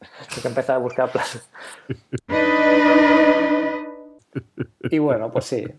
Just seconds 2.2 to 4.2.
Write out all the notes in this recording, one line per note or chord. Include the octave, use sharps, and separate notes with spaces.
D4 D#4 B4 D#5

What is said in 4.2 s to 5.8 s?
Y bueno, pues sí.